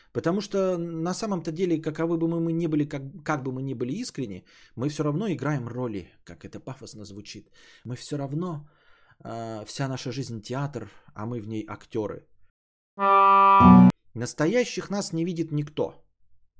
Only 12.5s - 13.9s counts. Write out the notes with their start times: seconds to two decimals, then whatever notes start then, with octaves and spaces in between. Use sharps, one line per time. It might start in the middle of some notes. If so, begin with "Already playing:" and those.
13.00 G3
13.60 B2 F#3